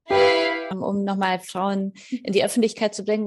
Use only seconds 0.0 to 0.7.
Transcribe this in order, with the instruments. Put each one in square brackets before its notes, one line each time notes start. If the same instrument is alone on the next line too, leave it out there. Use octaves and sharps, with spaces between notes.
[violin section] E4 B4 F5 [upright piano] G4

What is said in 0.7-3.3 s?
ähm, um nochmal Frauen in die Öffentlichkeit zu bringen.